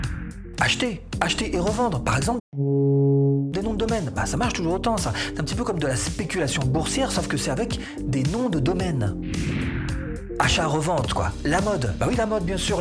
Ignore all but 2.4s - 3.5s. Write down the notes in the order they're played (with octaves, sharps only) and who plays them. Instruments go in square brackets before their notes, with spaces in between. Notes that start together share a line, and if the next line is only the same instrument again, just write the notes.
[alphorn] C#3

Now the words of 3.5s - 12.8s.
des noms de domaine. Bah, ça marche toujours autant, ça. C'est un petit peu comme de la spéculation boursière, sauf que c'est avec des noms de domaine. Achat-revente, quoi. La mode. Bah oui, la mode, bien sûr,